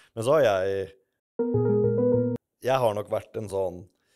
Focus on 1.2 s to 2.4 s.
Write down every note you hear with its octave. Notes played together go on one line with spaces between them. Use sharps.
B3 A#4
A#2 G#4
A#4
G#3 G#4
A#2 A#4
B3 B4
A#2 A#4